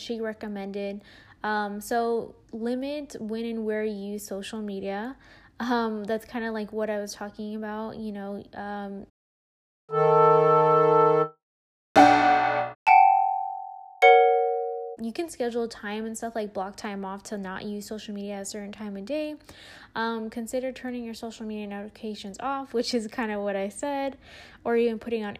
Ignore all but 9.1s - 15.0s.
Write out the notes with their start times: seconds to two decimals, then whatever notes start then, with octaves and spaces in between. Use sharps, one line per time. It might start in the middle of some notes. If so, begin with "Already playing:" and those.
9.91 D#3 A4
11.96 B1 D4 F#5 G5
12.87 F#5 G5 A5
14.02 A#4 C#5 F#5 C#7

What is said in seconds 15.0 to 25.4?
you can schedule time and stuff like block time off to not use social media at a certain time of day. Um, consider turning your social media notifications off, which is kind of what I said, or even putting on